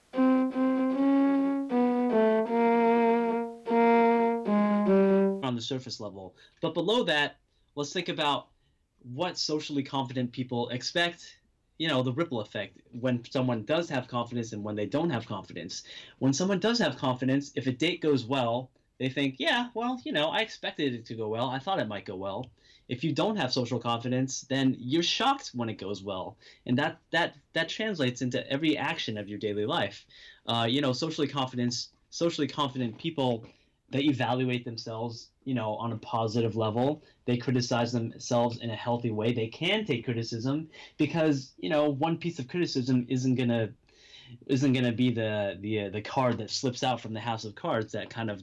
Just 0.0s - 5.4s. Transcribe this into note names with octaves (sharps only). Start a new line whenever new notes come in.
C4
C4
C#4
B3
A3
A#3
A#3
G#3
G3